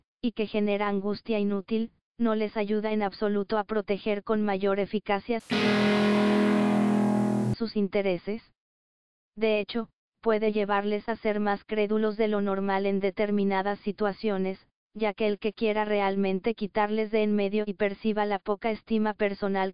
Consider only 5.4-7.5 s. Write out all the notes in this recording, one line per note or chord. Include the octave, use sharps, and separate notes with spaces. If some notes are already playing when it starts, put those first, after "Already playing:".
B2 G#3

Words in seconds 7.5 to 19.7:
sus intereses? De hecho, puede llevarles a ser más crédulos de lo normal en determinadas situaciones, ya que el que quiera realmente quitarles de en medio y perciba la poca estima personal